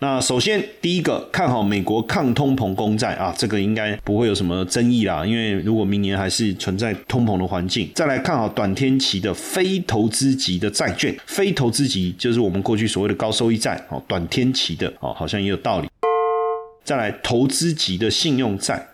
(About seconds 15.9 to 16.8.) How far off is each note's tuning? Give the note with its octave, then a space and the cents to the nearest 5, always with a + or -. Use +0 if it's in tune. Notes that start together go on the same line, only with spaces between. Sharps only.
A4 +25 F5 +35 C6 +25